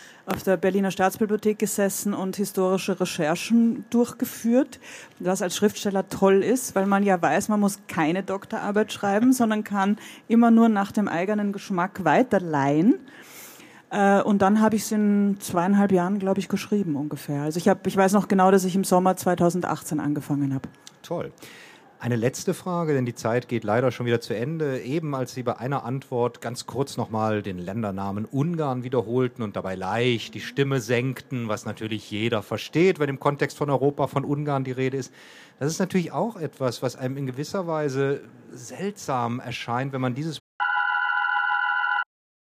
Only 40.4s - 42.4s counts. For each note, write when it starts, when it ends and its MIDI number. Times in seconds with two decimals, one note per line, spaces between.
40.60 42.02 80
40.60 42.02 83
40.60 42.02 89
40.60 42.02 90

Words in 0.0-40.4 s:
auf der Berliner Staatsbibliothek gesessen und historische Recherchen durchgeführt, was als Schriftsteller toll ist, weil man ja weiß, man muss keine Doktorarbeit schreiben, sondern kann immer nur nach dem eigenen Geschmack weiterleihen. Äh, und dann habe ich es in zweieinhalb Jahren, glaube ich, geschrieben ungefähr. Also ich, hab, ich weiß noch genau, dass ich im Sommer 2018 angefangen habe. Toll. Eine letzte Frage, denn die Zeit geht leider schon wieder zu Ende. Eben als Sie bei einer Antwort ganz kurz nochmal den Ländernamen Ungarn wiederholten und dabei leicht die Stimme senkten, was natürlich jeder versteht, wenn im Kontext von Europa von Ungarn die Rede ist. Das ist natürlich auch etwas, was einem in gewisser Weise seltsam erscheint, wenn man dieses